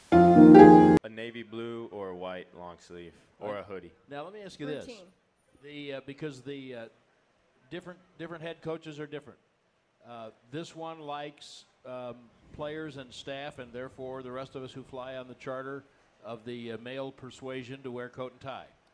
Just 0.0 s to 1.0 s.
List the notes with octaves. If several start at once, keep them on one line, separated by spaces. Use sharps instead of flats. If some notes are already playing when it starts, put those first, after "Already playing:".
F2 F4
D#3 A#3
G4
F2 G#4